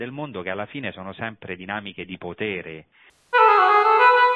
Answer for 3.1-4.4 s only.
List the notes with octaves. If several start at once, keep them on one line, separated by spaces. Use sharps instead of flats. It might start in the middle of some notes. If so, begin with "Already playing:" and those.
B4
A4
G#4
F#4
G#4
A4
B4
B4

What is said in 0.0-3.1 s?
del mondo che alla fine sono sempre dinamiche di potere,